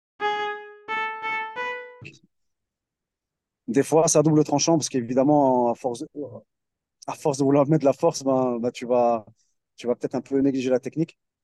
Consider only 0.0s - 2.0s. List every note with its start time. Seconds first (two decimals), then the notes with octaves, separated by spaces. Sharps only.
0.21 G#4
0.89 A4
1.23 A4
1.57 B4